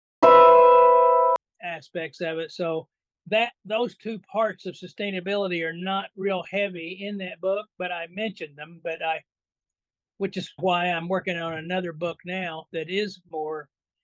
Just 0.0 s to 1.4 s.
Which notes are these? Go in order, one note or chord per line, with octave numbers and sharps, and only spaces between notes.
B4 C5 E5 B5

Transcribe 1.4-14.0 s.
aspects of it. So that those two parts of sustainability are not real heavy in that book, but I mentioned them. But I, which is why I'm working on another book now that is more